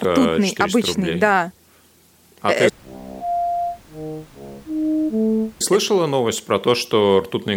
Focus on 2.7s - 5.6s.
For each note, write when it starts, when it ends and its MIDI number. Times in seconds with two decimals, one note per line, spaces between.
2.85 3.20 36
3.22 3.70 77
3.90 4.19 51
4.33 4.57 37
4.67 5.06 63
5.10 5.44 57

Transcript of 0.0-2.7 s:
ртутный, обычный, рублей. да. А ты